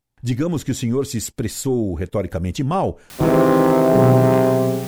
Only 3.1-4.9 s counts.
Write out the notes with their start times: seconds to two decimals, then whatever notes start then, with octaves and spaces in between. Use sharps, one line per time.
3.21 C3 D#3 E3 G#3
3.91 B2 F#3 G#4